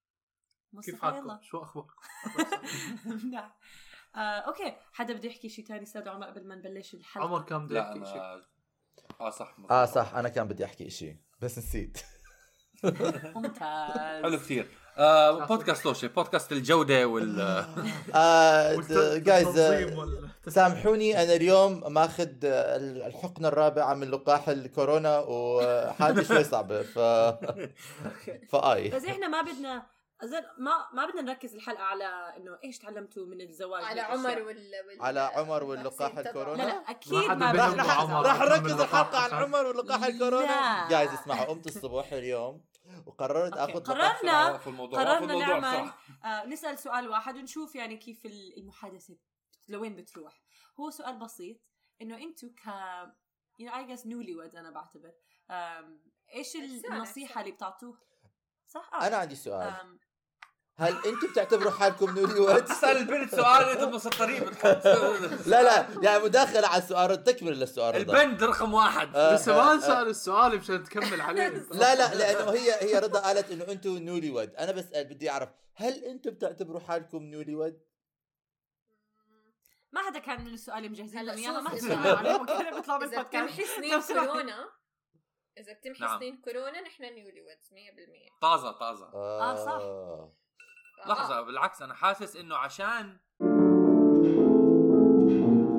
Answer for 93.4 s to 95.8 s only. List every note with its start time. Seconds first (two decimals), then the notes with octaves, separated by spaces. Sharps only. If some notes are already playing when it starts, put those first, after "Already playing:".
Already playing: F#3 A3 D4 F4
93.59 F#3
93.85 A3 D4 F4
94.12 E3
94.37 A3 C4 F4 G#4
94.63 E3
94.90 A3 C4 F4 G#4
95.16 C2
95.42 A#2 G3 A#3